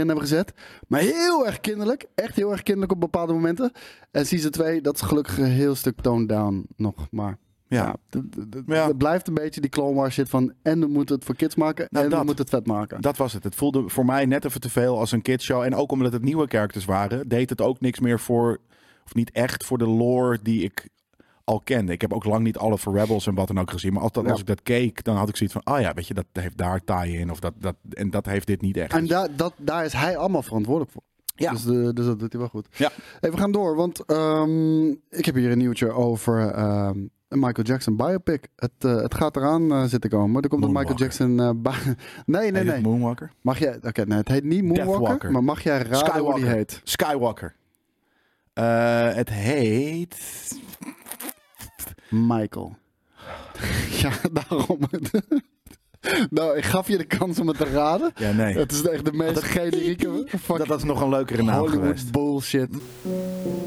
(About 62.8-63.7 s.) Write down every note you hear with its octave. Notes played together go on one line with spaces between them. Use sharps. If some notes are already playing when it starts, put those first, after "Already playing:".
Already playing: B2
F#3
F3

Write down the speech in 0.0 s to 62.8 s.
hebben gezet. Maar heel erg kinderlijk. Echt heel erg kinderlijk op bepaalde momenten. En season 2, dat is gelukkig een heel stuk toned down nog. Maar ja, het blijft een beetje die Clone Wars shit van. En we moeten het voor kids maken. Nou, en we dat. moeten het vet maken. Dat was het. Het voelde voor mij net even te veel als een kidshow. En ook omdat het nieuwe characters waren, deed het ook niks meer voor, of niet echt voor de lore die ik al kende. Ik heb ook lang niet alle voor Rebels en wat dan ook gezien. Maar altijd Ja. als ik dat keek, dan had ik zoiets van, ah ja, weet je, dat heeft daar tie in. Of dat, dat, en dat heeft dit niet echt. En da dat, daar is hij allemaal verantwoordelijk voor. Ja. Dus, de, dus dat doet hij wel goed. Ja. Even gaan door, want ehm, ik heb hier een nieuwtje over ehm, een Michael Jackson biopic. Het, eh, het gaat eraan eh, zitten komen. Er komt een Michael. Jackson... eh, nee, nee, nee. Moonwalker? Mag jij... Oké, nee, het heet niet Moonwalker, Deathwalker. maar mag jij raden hoe die Skywalker. heet? Skywalker. Het heet... Michael. ja, daarom. nou, ik gaf je de kans om het te raden. Ja, nee. Het is echt de meest Dat- generieke Dat, is nog een leukere naam Hollywood geweest. bullshit.